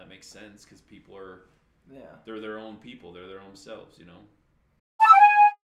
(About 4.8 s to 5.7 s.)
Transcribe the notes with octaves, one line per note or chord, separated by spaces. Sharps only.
A5
E6
G5
G#5